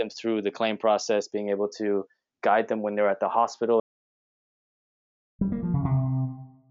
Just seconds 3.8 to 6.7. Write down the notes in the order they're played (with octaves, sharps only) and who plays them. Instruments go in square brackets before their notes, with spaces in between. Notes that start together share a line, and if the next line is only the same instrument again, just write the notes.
[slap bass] G3
A#3
F3
C#3
C3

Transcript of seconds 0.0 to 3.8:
them through the claim process, being able to guide them when they're at the hospital